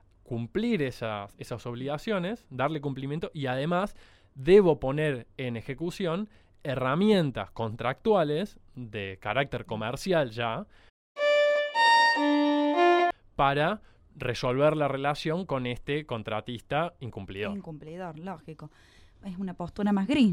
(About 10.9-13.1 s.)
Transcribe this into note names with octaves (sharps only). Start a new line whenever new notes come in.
D5
A#5
D4
F4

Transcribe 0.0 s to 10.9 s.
cumplir esas, esas obligaciones, darle cumplimiento y además debo poner en ejecución herramientas contractuales de carácter comercial ya